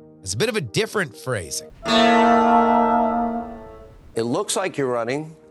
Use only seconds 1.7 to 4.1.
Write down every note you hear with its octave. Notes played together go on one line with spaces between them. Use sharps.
A2 A3 A#3 D#4 E5